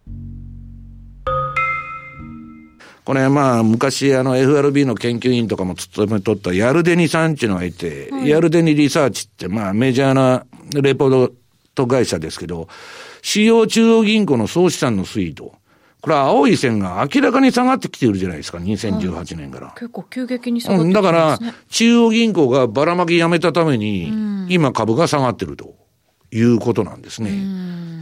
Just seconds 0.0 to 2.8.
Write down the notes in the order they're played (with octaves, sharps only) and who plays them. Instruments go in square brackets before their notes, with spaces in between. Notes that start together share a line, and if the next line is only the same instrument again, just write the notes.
[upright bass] F#1
[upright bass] E2 C#3 [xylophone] C5 D#6
[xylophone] E6 C7 D#7
[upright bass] A#3 D#4